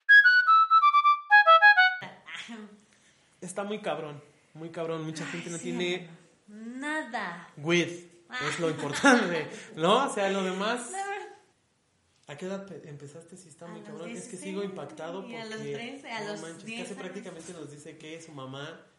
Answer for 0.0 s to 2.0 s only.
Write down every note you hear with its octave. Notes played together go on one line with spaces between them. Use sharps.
G#6
F#6
E6
E6
D6
D6
D6
G#5
E5
G#5
F#5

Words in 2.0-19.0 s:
harta. está muy cabrón, muy cabrón. Mucha gente no Sí, tiene Nada. weed, Ah. es lo importante, ¿no? O sea, lo demás... ¿A qué edad pe- empezaste? Sí, está muy cabrón. Es que 16, sigo impactado porque... a los 13, a no los manches, 10 casi años. prácticamente nos dice que su mamá,